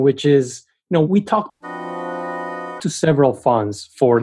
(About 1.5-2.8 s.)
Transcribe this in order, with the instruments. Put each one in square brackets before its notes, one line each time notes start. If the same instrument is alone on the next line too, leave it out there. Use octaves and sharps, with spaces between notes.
[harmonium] F3 C4 D4 [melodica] F#4 B4 D#5